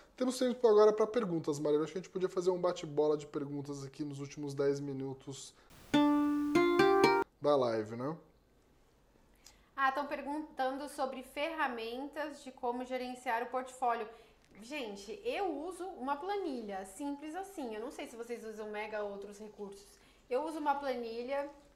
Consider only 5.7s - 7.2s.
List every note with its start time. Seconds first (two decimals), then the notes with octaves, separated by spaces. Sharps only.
5.94 D4
6.55 F4
6.79 G4
7.04 A#4